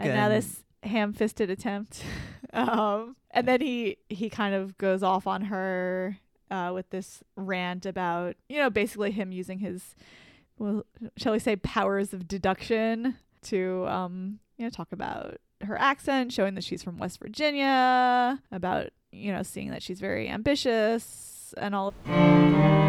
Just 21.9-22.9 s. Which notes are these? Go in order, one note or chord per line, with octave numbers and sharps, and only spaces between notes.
D3 F3
D#3 G3